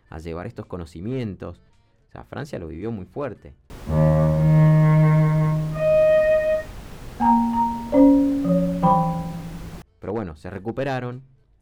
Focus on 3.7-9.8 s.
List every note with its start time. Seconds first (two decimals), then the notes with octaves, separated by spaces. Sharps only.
3.87 D#2
4.36 D#3
5.76 D#5
7.20 A#3 G#5 A#5
7.53 A#5
7.92 C#4 C5 D5
8.45 F3 C#5
8.83 E3 F#3 G5 B5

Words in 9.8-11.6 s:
Pero bueno, se recuperaron,